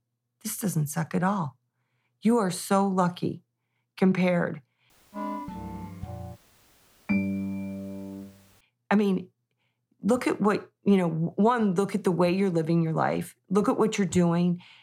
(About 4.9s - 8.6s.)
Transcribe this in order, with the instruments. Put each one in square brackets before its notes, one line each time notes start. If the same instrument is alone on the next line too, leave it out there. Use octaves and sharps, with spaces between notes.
[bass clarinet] G#3 [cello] C4 D4 [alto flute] B5
[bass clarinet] C2 [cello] G2 F3 [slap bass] F#3 A3 [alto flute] A5
[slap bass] F2 [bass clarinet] A#2 [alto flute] F#5
[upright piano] G2 D7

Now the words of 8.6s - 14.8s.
I mean, look at what, you know, one, look at the way you're living your life, look at what you're doing.